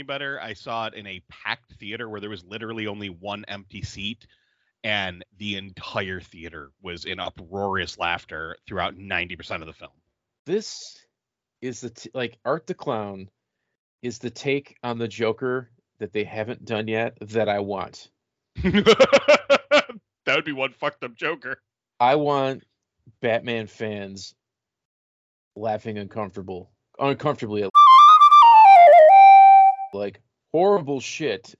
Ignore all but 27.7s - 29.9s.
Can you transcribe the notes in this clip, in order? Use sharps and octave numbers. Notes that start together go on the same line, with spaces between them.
D6
C6
D6
D#6
D6
D6
A#5
A5
G5
F5
D5
F5
D#5
G5